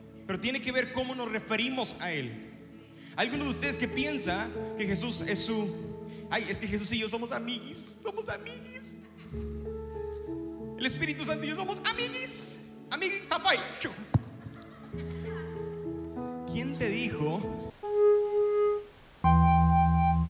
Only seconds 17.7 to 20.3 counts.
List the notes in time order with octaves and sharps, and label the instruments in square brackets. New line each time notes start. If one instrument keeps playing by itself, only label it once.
[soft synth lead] G#4
[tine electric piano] D#2 E3 C6 [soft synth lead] G5